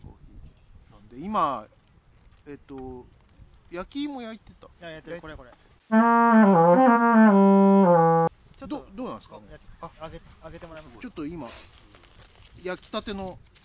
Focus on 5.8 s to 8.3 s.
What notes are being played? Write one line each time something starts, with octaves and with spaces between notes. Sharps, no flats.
A3
A#3
A3
G3
E3
F3
C4
A#3
A#3
A3
G3
F3
E3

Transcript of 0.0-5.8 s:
コーヒー。なんで今えっと焼き芋焼いてた。いややってる。これこれ。